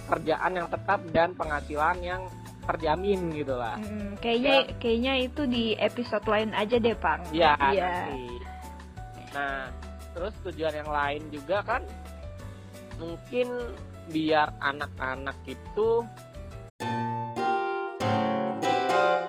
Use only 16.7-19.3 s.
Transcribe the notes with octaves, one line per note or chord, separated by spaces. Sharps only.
A#2 A5
F4 G4 A#4
A2 C#3 F#3 C4
C4 E4 F#4 G4 B4
F3 F#4 G#4 C5 D5 F5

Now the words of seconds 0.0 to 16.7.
kerjaan yang tetap dan penghasilan yang terjamin gitu lah. Mm, kayaknya kayaknya itu di episode lain aja deh, Pang. Iya, nanti. Nah, terus tujuan yang lain juga kan mungkin biar anak-anak itu